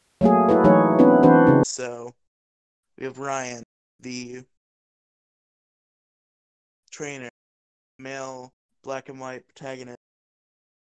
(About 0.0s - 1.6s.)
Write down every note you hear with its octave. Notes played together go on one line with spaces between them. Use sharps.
F#3 A3 A#3 G#4
E4 F#4 A4 B4
E3 F#3 A3 D#4 G#4 C#5
B3 C4 D4 E4 B4
E3 C4 D4 F#4 B4 C5
C#3 D#4